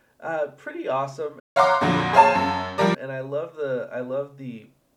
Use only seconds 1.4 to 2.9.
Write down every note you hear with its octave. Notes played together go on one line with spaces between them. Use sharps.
C#5 F5 F#5 A#5 C6 D6
F2 A#2 D3 F3 F#3
G#4 C5 C#5 F5 G#5 A5
F#2
F3 G3 G4 A#4 D5